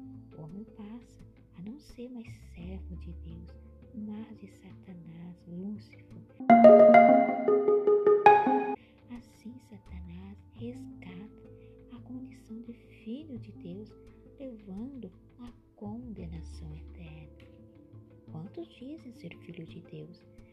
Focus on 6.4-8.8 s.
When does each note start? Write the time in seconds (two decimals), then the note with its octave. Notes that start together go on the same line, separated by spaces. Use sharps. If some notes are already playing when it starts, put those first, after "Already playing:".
Already playing: C4
6.49 A#3 F5
6.64 D#5
6.69 G#4
6.79 D#5
6.89 A#3
6.94 F5
7.09 C4
7.29 C4
7.48 G#4
7.68 G#4
7.87 G#4
8.07 G#4
8.26 G#4 G#5
8.46 C4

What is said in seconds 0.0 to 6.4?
O homem passa a não ser mais servo de Deus, mas de Satanás, Lúcifer.